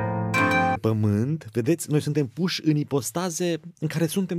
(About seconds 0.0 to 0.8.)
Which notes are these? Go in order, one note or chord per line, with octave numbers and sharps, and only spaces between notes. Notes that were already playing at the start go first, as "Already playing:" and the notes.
Already playing: A2 F3 A#3
G2 F3 A3 C4 G5
G5